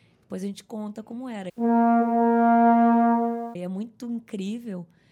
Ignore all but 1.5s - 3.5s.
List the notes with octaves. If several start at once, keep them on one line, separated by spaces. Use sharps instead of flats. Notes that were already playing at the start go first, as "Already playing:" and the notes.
A#3
A#3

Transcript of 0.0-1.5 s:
Depois a gente conta como era.